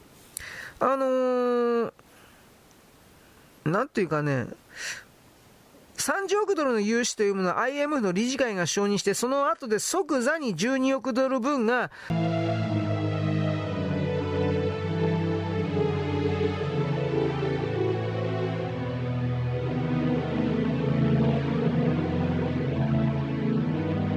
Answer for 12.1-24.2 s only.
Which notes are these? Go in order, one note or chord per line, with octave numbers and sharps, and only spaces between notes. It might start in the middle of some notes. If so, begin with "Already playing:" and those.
Already playing: A2 E3 E5 F5
G#2 D#3
D#5
F#2 D3 B4
A4
G2 E3
F#2 D3 G#4
A4
E2 C#3 E3 A4
G4
A2 E3 F#4
C4
E2 B2 B3
B3
E2 C3 D#3 B3
A3
E2 C#3 E3 A3
A#3
F2 C3 D#3 B3
B3
E2 C#3 E3 A3
G2 D#3 B3